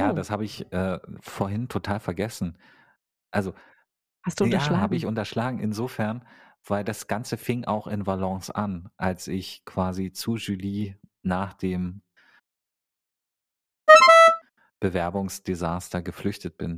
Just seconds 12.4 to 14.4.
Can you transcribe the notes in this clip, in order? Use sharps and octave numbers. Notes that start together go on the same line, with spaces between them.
D#5
E6
C6
E5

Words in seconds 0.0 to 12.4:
ja, das habe ich äh, vorhin total vergessen. Also Hast du unterschlagen? Ja, habe ich unterschlagen. Insofern, weil das Ganze fing auch in Valence an, als ich quasi zu Julie nach dem